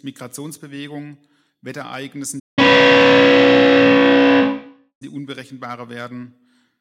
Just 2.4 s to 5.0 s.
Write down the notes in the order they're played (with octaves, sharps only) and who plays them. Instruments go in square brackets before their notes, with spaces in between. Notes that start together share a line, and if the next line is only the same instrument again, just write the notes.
[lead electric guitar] C#4 B4